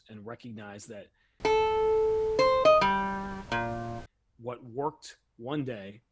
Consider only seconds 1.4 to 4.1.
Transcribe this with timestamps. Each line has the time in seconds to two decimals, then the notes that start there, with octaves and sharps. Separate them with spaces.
1.45 A4
2.39 C5
2.65 D#5
2.81 G3
3.52 A#2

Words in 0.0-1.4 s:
and recognize that